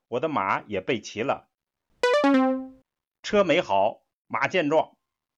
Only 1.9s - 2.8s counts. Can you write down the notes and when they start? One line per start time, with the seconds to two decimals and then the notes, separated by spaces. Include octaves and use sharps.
2.03 B4
2.14 D5
2.24 C#4
2.34 C4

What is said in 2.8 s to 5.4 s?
车美好，马健壮，